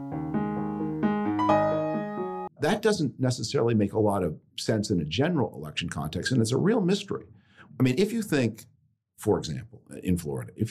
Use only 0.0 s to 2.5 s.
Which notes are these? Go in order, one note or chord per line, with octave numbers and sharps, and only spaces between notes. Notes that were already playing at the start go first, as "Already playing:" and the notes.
Already playing: C#3
D#2
G#3
D#2
D#3
G#3
G#2
B5
G#1 D#5 G#5
D#3
G#3
F#3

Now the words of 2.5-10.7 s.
that doesn't necessarily make a lot of sense in a general election context, and it's a real mystery. I mean, if you think, for example, in Florida, if